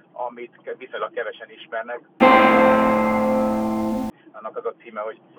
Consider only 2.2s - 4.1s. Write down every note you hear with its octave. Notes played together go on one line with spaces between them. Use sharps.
A2 C4 C5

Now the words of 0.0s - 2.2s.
amit viszonylag kevesen ismernek,